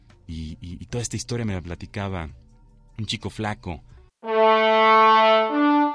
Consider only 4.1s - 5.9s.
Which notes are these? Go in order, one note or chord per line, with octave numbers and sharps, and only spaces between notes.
A3
D4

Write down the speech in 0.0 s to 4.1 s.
Y, toda esta historia me la platicaba un chico flaco,